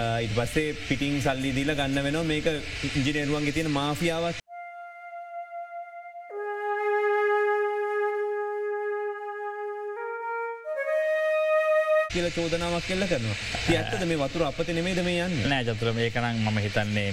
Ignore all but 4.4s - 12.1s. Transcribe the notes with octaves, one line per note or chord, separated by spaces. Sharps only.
F5
G#4
G#4
A#4
A#4
D#5
C#5
D#5